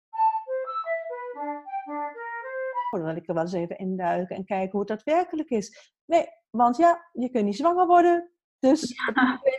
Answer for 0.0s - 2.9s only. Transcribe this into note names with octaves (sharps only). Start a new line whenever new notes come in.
A5
C5
E6
E5
B4
D4
G5
D4
A#4
C5
B5